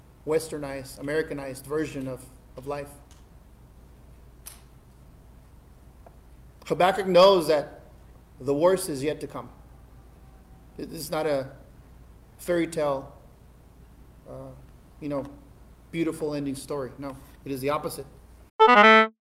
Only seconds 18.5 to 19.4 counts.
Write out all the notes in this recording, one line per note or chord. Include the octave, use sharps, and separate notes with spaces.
A4
B3
G#3
A3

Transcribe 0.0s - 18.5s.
westernized, Americanized version of, of life. Habakkuk knows that the worst is yet to come. This is not a fairy tale, uh, you know, beautiful ending story. No, it is the opposite.